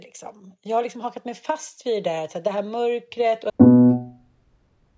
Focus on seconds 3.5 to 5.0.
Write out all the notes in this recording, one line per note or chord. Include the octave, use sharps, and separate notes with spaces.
B2 B3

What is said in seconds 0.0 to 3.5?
liksom? Jag har liksom hakat mig fast vid det där, så här, det här mörkret och